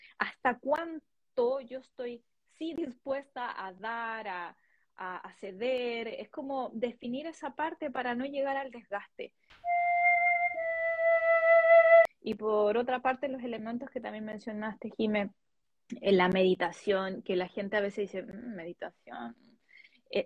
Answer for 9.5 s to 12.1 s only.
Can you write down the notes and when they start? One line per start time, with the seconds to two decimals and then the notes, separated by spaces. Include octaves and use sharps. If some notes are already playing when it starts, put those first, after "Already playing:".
9.65 F5
10.55 E5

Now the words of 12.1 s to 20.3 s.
Y por otra parte, los elementos que también mencionaste, Jimé, en la meditación, que la gente a veces dice, mm, meditación, eh,